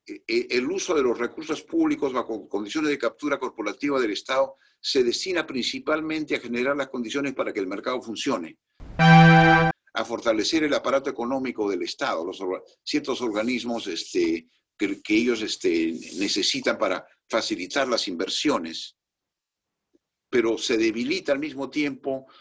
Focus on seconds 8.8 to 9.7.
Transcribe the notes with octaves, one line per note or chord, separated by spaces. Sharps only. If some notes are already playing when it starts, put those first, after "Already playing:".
E3 G5